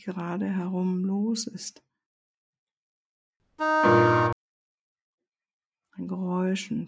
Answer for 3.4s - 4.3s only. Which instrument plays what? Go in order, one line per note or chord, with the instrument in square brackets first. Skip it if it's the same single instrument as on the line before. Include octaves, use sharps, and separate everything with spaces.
[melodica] D#4
[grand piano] G2 A#2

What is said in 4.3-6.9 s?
An Geräuschen,